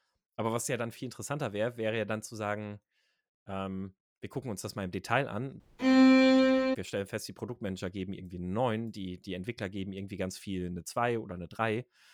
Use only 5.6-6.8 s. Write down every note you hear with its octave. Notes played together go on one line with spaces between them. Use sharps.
C4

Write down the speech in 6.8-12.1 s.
Wir stellen fest, die Produktmanager geben irgendwie eine 9, die, die Entwickler geben irgendwie ganz viel eine 2 oder eine 3.